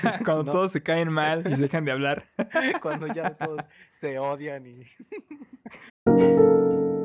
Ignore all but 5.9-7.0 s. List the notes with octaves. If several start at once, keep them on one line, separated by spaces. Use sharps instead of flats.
C#3 F#3 A#3 D#4 A#4
A#4
A4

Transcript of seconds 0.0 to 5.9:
cuando todos se caen mal y se dejan de hablar. Cuando ya todos se odian y